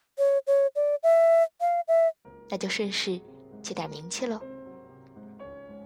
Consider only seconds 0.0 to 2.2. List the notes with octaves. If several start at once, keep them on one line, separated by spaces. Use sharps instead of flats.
C#5
C#5
D5
E5
F5
E5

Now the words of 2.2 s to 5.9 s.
那就顺势借点名气喽。